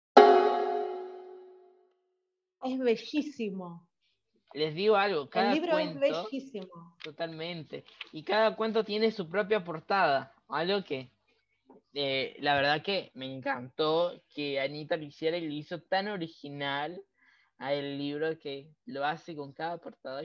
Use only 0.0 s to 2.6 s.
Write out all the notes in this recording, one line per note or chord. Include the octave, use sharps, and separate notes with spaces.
F#4 G#4 F5